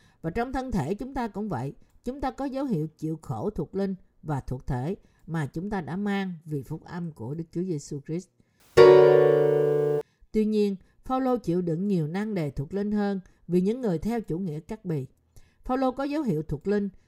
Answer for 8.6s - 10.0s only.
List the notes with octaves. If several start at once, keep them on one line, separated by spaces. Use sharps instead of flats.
D3 F#4 A#4 B4 C#5 D5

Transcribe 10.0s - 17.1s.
Tuy nhiên, Phaolô chịu đựng nhiều nan đề thuộc linh hơn vì những người theo chủ nghĩa cắt bì. Phaolô có dấu hiệu thuộc linh,